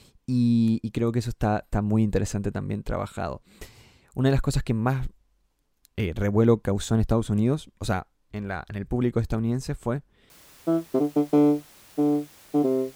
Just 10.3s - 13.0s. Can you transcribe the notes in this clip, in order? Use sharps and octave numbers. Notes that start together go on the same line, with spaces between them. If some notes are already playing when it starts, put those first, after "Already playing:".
E3
C3
D3
D3
D3
D3
D3
C3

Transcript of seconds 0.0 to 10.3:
Y, creo que eso está, está, muy interesante también trabajado. Una de las cosas que más eh, revuelo causó en Estados Unidos, o sea, en, la, en el público estadounidense, fue